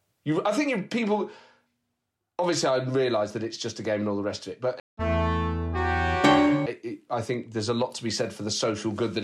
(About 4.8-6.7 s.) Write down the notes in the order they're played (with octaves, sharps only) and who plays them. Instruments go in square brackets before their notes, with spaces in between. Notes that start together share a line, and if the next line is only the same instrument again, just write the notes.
[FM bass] E2 [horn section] A3
[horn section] F#3 F#4 G4
[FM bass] D3 [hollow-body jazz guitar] D4 C#5 G5